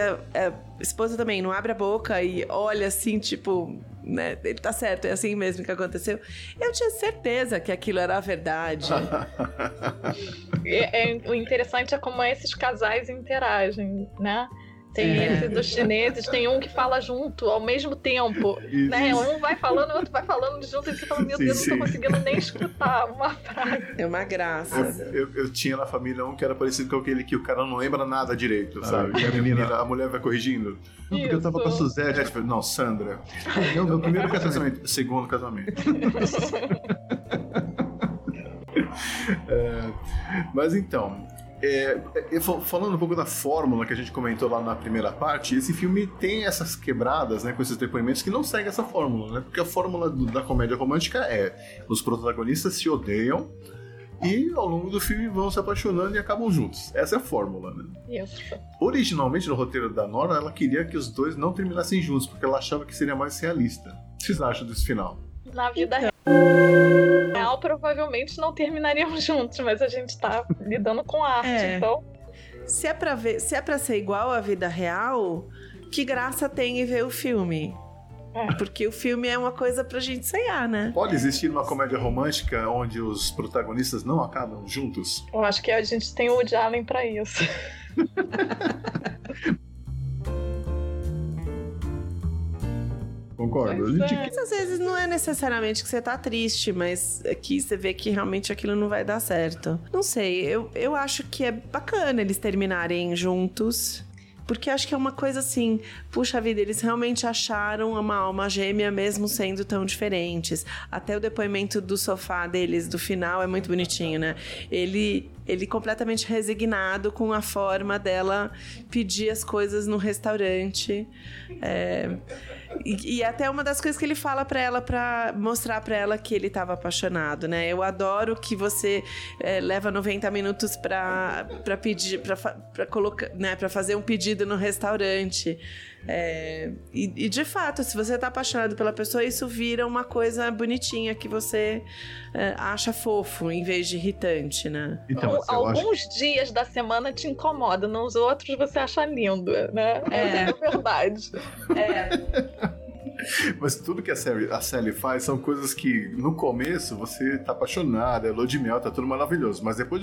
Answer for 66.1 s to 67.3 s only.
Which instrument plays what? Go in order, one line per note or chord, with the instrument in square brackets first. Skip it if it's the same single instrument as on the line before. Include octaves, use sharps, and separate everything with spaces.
[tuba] E3 [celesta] D4 [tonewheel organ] F4 C#5 G6 [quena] C5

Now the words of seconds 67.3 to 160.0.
real, provavelmente não terminaríamos juntos, mas a gente tá lidando com arte, É. então. Se é pra ver, se é para ser igual à vida real, que graça tem em ver o filme? É. Porque o filme é uma coisa pra gente sonhar, né? Pode existir uma comédia romântica onde os protagonistas não acabam juntos? Eu acho que a gente tem o Woody Allen pra isso. Concordo. Gente é. Mas às vezes não é necessariamente que você tá triste, mas aqui você vê que realmente aquilo não vai dar certo. Não sei, eu, eu acho que é bacana eles terminarem juntos. Porque acho que é uma coisa assim, puxa vida, eles realmente acharam uma alma gêmea mesmo sendo tão diferentes. Até o depoimento do sofá deles do final é muito bonitinho, né? Ele ele completamente resignado com a forma dela pedir as coisas no restaurante. É, e, e até uma das coisas que ele fala pra ela pra mostrar pra ela que ele tava apaixonado, né? Eu adoro que você é, leva 90 minutos pra pedir, pra colocar, né, para fazer um pedido no restaurante. É, e, e, de fato, se você tá apaixonado pela pessoa, isso vira uma coisa bonitinha que você é, acha fofo em vez de irritante, né? Então, acho Alguns dias da semana te incomoda, nos outros você acha lindo, né? É. é verdade. É, Mas tudo que a Sally, a Sally faz são coisas que no começo você tá apaixonado, é lua de mel, tá tudo maravilhoso. Mas depois